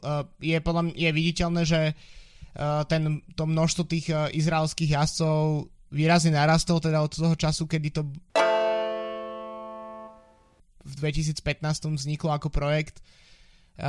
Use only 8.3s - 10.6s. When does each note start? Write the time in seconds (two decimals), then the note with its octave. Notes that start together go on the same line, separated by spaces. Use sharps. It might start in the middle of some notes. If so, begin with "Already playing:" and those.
8.36 F3 A3 E5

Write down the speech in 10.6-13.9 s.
v 2015 vzniklo ako projekt